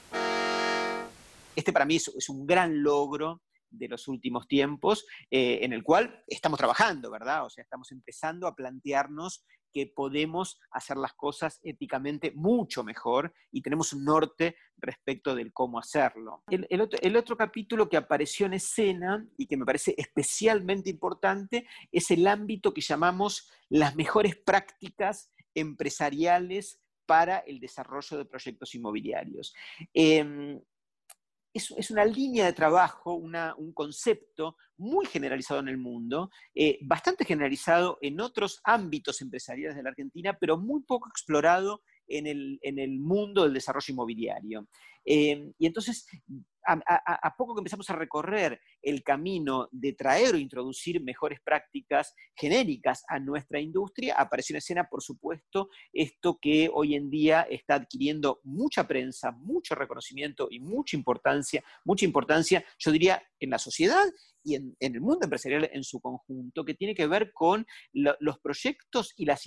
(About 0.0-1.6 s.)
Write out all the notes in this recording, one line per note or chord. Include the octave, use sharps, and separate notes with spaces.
F#3 A#3 E4 G#4 A#4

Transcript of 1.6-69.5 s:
este para mí es, un gran logro de los últimos tiempos, eh, en el cual estamos trabajando, ¿verdad? O sea, estamos empezando a plantearnos que podemos hacer las cosas éticamente mucho mejor y tenemos un norte respecto del cómo hacerlo. El, otro, capítulo que apareció en escena y que me parece especialmente importante es el ámbito que llamamos las mejores prácticas empresariales para el desarrollo de proyectos inmobiliarios. Em, es, una línea de trabajo, un concepto muy generalizado en el mundo, eh, bastante generalizado en otros ámbitos empresariales de la Argentina, pero muy poco explorado en el, mundo del desarrollo inmobiliario. Eh, y entonces a, poco que empezamos a recorrer el camino de traer o introducir mejores prácticas genéricas a nuestra industria, apareció en escena, por supuesto, esto que hoy en día está adquiriendo mucha prensa, mucho reconocimiento y mucha importancia, mucha importancia, yo diría, en la sociedad y en, el mundo empresarial en su conjunto, que tiene que ver con los proyectos y las